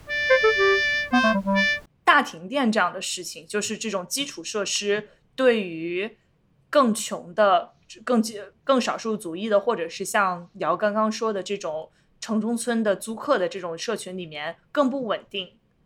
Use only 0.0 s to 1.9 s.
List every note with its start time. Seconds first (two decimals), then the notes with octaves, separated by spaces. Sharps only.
0.09 D5
0.30 C5
0.44 A4
0.58 G4
1.12 B3 C5
1.24 A3
1.34 G3
1.44 G3
1.55 D5